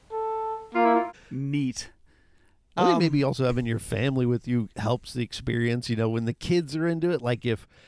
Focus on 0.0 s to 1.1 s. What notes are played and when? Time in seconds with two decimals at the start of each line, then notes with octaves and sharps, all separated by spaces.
0.12 A4
0.74 A#3 F4
0.85 E4
0.96 F4